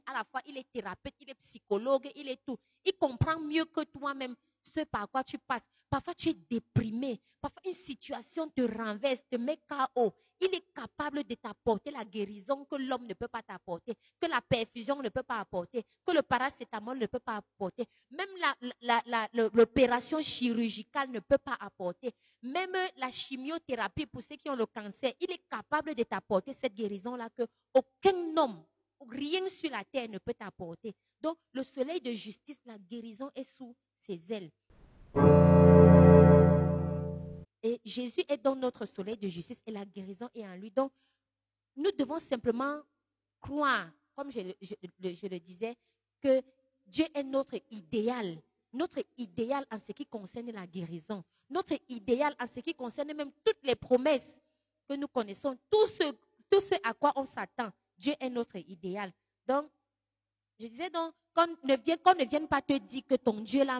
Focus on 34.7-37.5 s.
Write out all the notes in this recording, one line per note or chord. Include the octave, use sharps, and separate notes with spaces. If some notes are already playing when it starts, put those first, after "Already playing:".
F2 D3